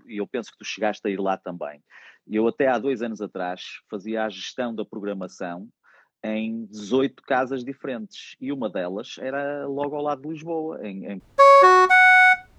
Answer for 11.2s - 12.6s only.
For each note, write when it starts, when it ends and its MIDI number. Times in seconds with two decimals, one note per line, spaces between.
11.39 11.62 73
11.62 11.85 66
11.90 12.32 78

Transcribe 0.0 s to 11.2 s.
e eu penso que tu chegaste a ir lá também. Eu até há dois anos atrás fazia a gestão da programação em 18 casas diferentes e uma delas era logo ao lado de Lisboa, em, em